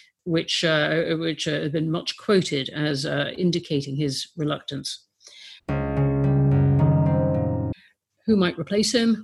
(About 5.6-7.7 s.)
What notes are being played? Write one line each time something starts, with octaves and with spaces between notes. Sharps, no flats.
C#2
C#3
G3
F#2
D#3
C4
A#2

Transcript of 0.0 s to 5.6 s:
which uh, which uh, has been much quoted as uh, indicating his reluctance.